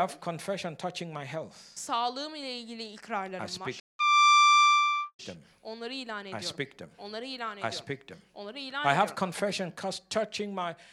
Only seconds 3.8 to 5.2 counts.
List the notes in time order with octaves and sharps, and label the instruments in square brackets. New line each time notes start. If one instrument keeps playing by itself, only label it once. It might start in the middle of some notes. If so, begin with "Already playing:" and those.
[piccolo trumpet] D6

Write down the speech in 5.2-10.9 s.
them. Onları ilan ediyorum. speak them. Onları ilan I ediyorum. speak them. Onları ilan I have ediyorum. confession touching my,